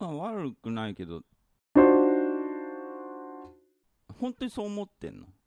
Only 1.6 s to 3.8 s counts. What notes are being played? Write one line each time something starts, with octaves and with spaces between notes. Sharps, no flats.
D4 D#4 F4 F#4 C5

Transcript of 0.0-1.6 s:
まあ悪くないけど、